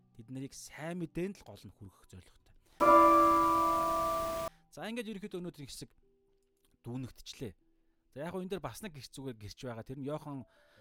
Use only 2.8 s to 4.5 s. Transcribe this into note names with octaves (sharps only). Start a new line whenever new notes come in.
E4 D5 F5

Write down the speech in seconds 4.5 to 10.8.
За ингээд ерөнхийдөө өнөөдрийн хэсэг дүүнэгтчлээ. За яг энэ дээр бас нэг гэрч зүгээр гэрч байгаа. Тэр нь Йохан